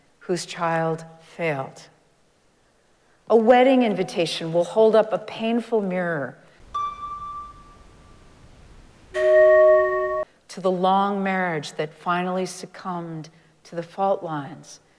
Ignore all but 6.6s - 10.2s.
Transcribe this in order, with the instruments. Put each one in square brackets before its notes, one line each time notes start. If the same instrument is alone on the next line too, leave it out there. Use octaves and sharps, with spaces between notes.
[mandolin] D6
[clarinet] F#4 [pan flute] D#5